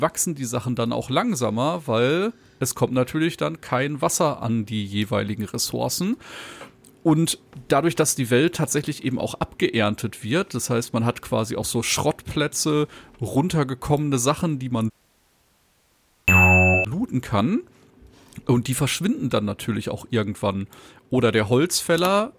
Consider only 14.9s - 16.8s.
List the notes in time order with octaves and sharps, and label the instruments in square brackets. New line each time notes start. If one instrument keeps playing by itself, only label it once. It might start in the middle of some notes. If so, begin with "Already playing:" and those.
[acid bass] F#2 [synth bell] E7